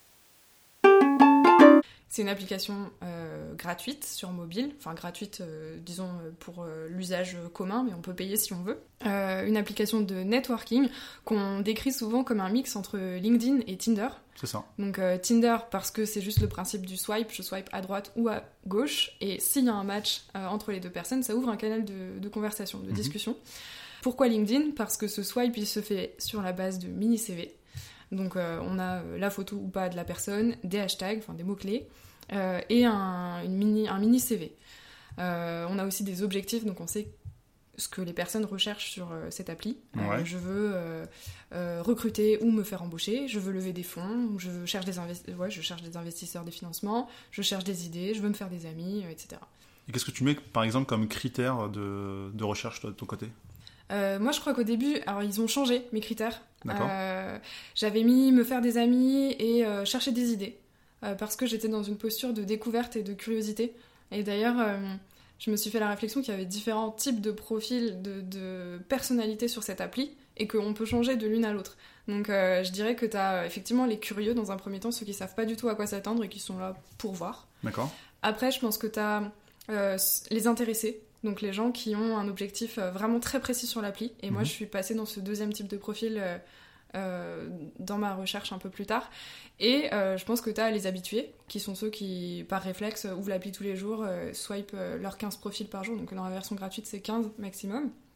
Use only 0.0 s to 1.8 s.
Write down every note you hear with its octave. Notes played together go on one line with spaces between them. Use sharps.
G4
C#4
C#4 A5
F4 A5
C#4 D#4 F4 D5